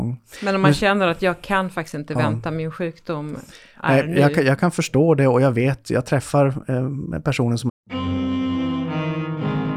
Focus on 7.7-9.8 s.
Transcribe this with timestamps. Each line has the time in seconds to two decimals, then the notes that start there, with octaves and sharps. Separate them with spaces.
7.91 F#1 G2 C4
8.50 E3
8.89 D#3
9.38 A#1 D3 D#3 G#3 C4